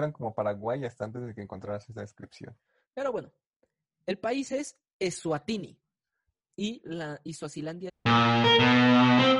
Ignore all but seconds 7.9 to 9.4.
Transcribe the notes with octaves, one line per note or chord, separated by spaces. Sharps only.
A#2
A#4
B2
C4